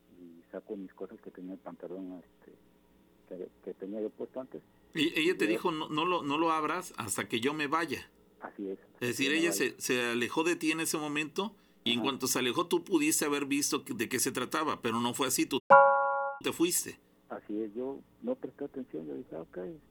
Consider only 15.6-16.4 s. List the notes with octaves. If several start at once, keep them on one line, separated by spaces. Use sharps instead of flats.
C#5 G#5 B5 C#6 F6